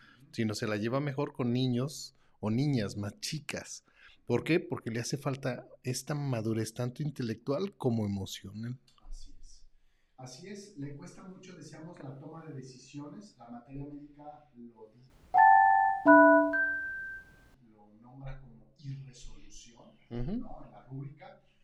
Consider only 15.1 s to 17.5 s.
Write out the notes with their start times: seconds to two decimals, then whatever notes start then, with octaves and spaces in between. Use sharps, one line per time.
15.34 F#5 G5 A5 A6
16.05 D4 E5 B5 F#6
16.53 G6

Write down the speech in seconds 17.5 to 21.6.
lo nombra como irresolución, ¿no? En la rúbrica.